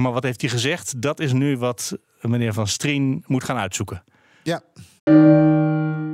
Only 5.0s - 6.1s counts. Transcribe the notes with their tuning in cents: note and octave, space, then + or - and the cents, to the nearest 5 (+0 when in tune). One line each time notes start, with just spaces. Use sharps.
D#3 +0 D5 +0